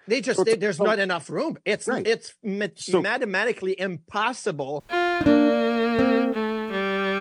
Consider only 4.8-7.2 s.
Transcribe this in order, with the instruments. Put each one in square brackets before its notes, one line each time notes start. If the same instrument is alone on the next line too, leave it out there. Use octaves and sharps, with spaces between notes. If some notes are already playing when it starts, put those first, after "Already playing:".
[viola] F4
[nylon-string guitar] D#4
[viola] A#3 [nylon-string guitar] D4
[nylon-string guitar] C4
[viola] A3
G3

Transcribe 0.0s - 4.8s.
They just so, they, there's so, not enough room. It's right. it's so, mathematically impossible.